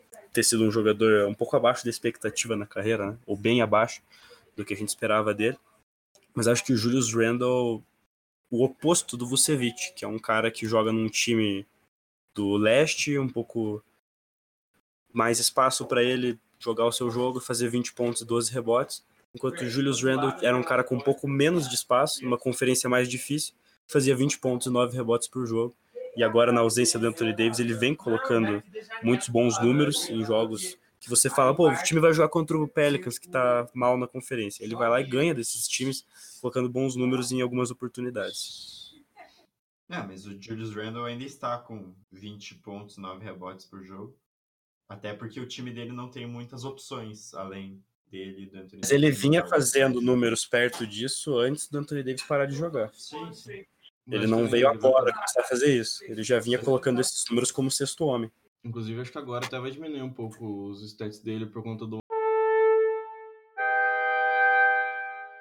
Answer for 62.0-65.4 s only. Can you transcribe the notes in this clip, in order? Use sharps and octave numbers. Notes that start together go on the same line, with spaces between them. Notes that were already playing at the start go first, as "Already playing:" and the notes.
A4
G#4 B4 D#5 G5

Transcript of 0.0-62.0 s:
ter sido um jogador um pouco abaixo da expectativa na carreira, né? ou bem abaixo do que a gente esperava dele. Mas acho que o Julius Randle, o oposto do Vucevic, que é um cara que joga num time do leste, um pouco mais espaço para ele jogar o seu jogo, fazer 20 pontos e 12 rebotes, enquanto o Julius Randle era um cara com um pouco menos de espaço, numa conferência mais difícil, fazia 20 pontos e 9 rebotes por jogo. E agora, na ausência do Anthony Davis, ele vem colocando muitos bons números em jogos que você fala, pô, o time vai jogar contra o Pelicans, que tá mal na conferência. Ele vai lá e ganha desses times, colocando bons números em algumas oportunidades. É, mas o Julius Randle ainda está com 20 pontos, 9 rebotes por jogo. Até porque o time dele não tem muitas opções, além dele e do Anthony Mas ele vinha fazendo números perto disso antes do Anthony Davis parar de jogar. Sim, sim. Ele Mas não veio agora começar a fazer isso. Ele já vinha colocando esses números como sexto homem. Inclusive, acho que agora até vai diminuir um pouco os stats dele por conta do